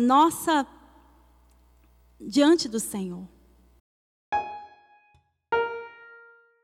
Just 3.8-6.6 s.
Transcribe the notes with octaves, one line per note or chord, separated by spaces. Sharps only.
G#5
A#4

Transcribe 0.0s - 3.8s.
nossa diante do Senhor.